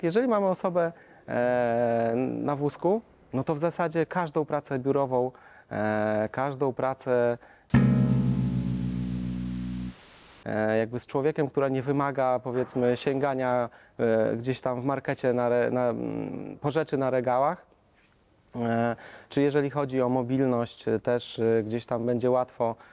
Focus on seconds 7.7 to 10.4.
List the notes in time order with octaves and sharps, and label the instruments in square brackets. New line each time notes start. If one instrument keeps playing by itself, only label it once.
[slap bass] B1 G#3 [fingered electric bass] C3 G3 A#3